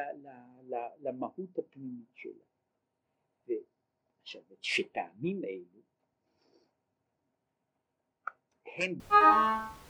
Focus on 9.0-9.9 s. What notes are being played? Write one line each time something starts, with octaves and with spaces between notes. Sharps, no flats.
G#4
D#4
A3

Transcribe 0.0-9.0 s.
ל, ל, למהות הפנימית שלה. ועכשיו, שטעמים אלו הם